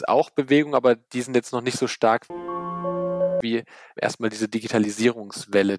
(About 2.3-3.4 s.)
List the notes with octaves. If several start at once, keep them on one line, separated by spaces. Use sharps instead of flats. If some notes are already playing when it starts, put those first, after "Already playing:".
Already playing: F3
C#6
C#5
C#5